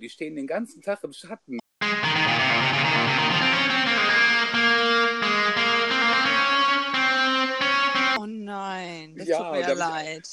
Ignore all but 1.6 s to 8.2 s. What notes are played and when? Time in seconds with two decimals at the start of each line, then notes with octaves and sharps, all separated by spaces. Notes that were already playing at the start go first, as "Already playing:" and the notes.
1.82 G#3
2.04 D#3
2.16 D#3
2.27 A#2
2.39 C3
2.50 A#2
2.61 C3
2.73 C#3
2.85 D#3
2.96 A#2
3.07 C3
3.18 D#3
3.30 F3
3.42 C4
3.53 C#4
3.70 C4
3.87 A#3
3.97 G#3
4.09 A#3
4.54 A#3
5.23 G#3
5.57 A#3
5.91 C4
6.02 A#3
6.13 C4
6.26 C#4
6.94 C4
7.61 C#4
7.95 C4